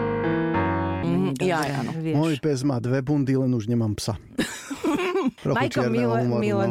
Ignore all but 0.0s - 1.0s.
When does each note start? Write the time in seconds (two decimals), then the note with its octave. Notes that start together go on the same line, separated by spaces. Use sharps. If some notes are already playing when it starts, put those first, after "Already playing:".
Already playing: G#1 A#3
0.24 E3
0.54 F#2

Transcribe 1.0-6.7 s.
mm. nie ja, áno. Môj pes má dve bundy, len už nemám psa. Majko, milujem